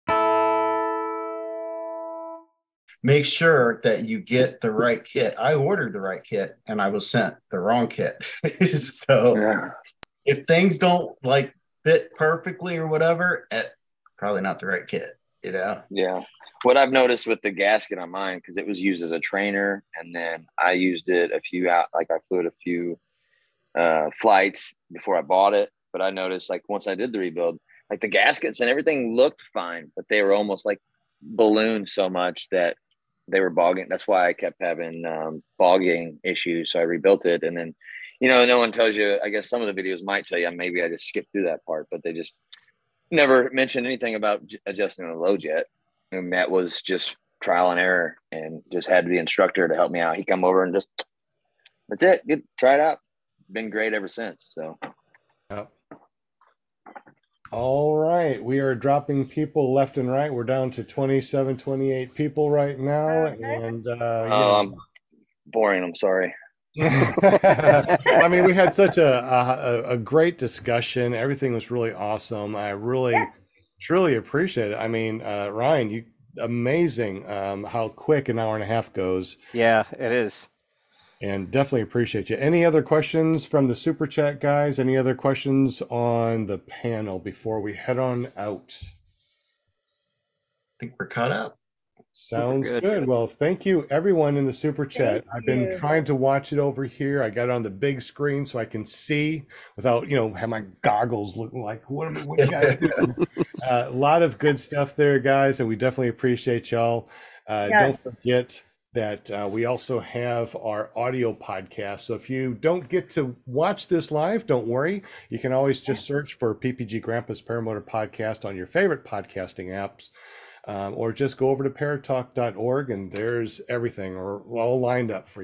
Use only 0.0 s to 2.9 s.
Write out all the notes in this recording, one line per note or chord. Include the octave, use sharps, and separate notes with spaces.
E4 A4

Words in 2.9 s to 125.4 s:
Make sure that you get the right kit. I ordered the right kit and I was sent the wrong kit. so Yeah. if things don't like fit perfectly or whatever, eh, probably not the right kit. You know. Yeah. What I've noticed with the gasket on mine, because it was used as a trainer, and then I used it a few out, like I flew it a few uh, flights before I bought it. But I noticed, like, once I did the rebuild, like the gaskets and everything looked fine, but they were almost like ballooned so much that they were bogging. That's why I kept having um, bogging issues. So I rebuilt it. And then, you know, no one tells you, I guess some of the videos might tell you, maybe I just skipped through that part, but they just never mentioned anything about adjusting the low jet and that was just trial and error and just had the instructor to help me out he come over and just that's it Good. try it out been great ever since so Yep. All right, we are dropping people left and right. We're down to 27, 28 people right now, Okay. and uh, you oh, boring i'm sorry I mean, we had such a, a a great discussion. Everything was really awesome. I really, truly appreciate it. I mean, uh, Ryan, you amazing um, how quick an hour and a half goes, Yeah, it is. And definitely appreciate you. Any other questions from the super chat guys? Any other questions on the panel before we head on out? I think we're caught up. Sounds good. good. Well, thank you everyone in the super chat. Thank I've been you. trying to watch it over here. I got it on the big screen so I can see without, you know, have my goggles looking like what am I, what guys doing? Uh, a lot of good stuff there, guys, and we definitely appreciate y'all. Uh, Yeah. Don't forget that uh, we also have our audio podcast. So if you don't get to watch this live, don't worry. You can always just search for PPG Grandpa's Paramotor Podcast on your favorite podcasting apps. Um, or just go over to paratalk.org and there's everything or all lined up for